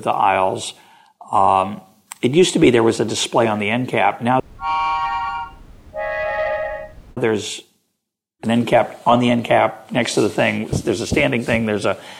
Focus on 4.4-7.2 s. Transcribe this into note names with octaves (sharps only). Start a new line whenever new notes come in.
G5 A#5 C#6 F6
C#5 D#5 E5 G#5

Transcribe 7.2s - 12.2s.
there's an end cap on the end cap next to the thing. There's a standing thing. There's a